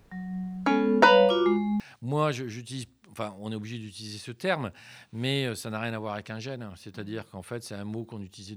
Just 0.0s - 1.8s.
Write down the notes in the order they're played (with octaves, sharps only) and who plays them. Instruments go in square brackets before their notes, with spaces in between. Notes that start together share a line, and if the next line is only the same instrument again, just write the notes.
[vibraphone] F#3
[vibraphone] G#3 B3 A4 [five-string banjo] C#4
[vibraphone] G3 C#5 F5 [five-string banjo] B4 A#5
[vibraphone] F4 F#4 D6
G#3